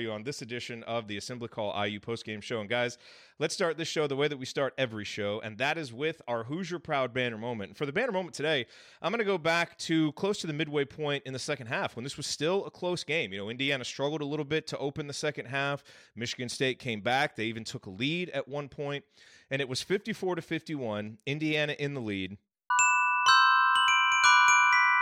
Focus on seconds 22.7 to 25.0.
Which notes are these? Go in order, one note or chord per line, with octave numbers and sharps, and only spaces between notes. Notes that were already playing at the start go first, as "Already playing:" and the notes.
Already playing: B5 D6 F#6
E7
C6 E6 G6
F#7
D7
D7
B5 D6 F#6 D7
D7
B6